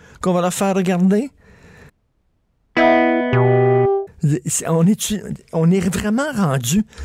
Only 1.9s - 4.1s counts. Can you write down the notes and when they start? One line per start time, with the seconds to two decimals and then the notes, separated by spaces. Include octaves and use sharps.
2.77 B3 E4 D#5 E5 F#5
3.33 B2 G4